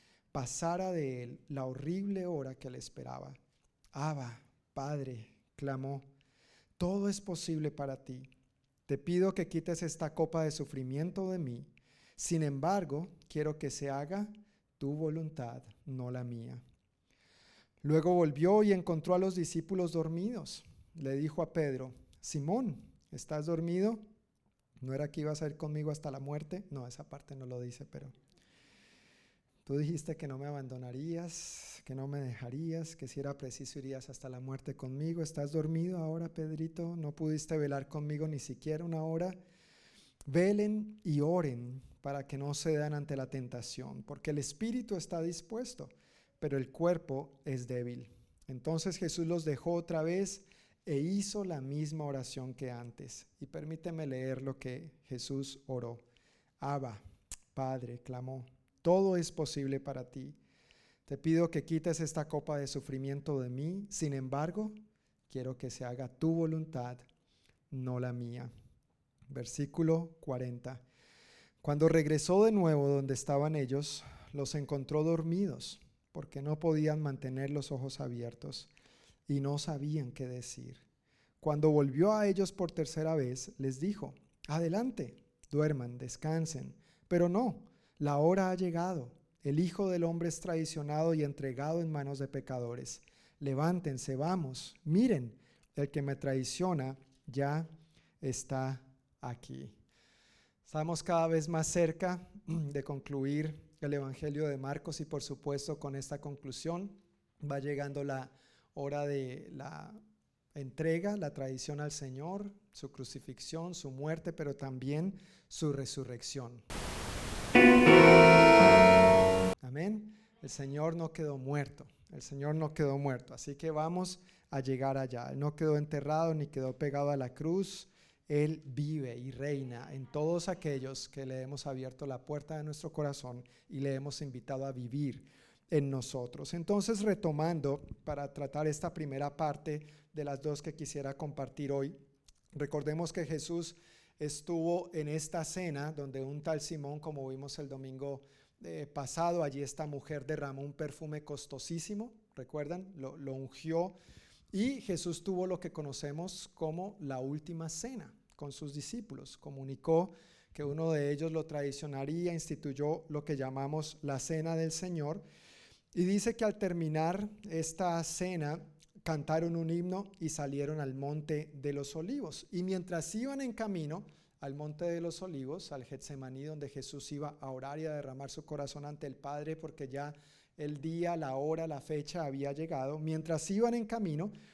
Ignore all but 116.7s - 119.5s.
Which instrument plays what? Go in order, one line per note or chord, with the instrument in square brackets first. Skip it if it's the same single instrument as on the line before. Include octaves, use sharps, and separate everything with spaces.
[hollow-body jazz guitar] B3 F4 F#4
[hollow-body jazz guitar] E3 C4 F#4 [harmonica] A3 A#4
[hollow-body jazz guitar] F#2